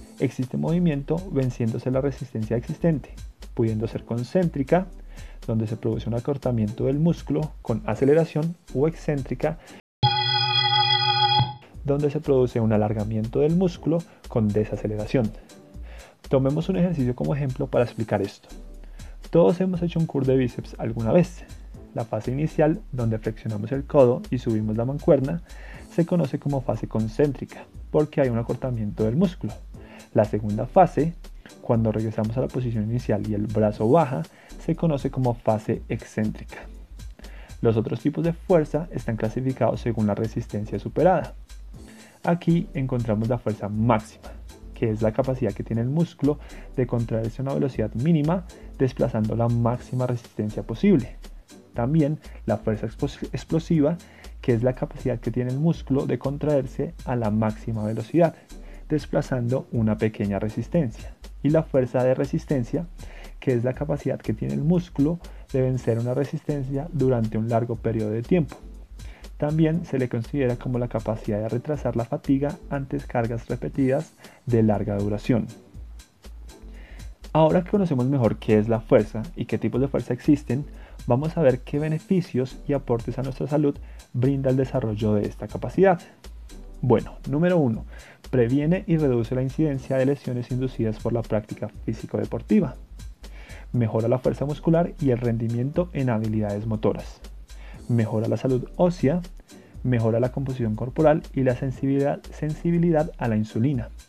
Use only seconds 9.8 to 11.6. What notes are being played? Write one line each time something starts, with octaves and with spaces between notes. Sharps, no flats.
B2 G#5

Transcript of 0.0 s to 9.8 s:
existe movimiento venciéndose la resistencia existente, pudiendo ser concéntrica, donde se produce un acortamiento del músculo con aceleración, o excéntrica,